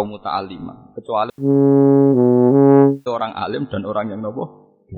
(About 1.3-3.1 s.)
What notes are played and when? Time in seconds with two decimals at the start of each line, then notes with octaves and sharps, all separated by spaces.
1.41 C#3
2.14 B2
2.51 C#3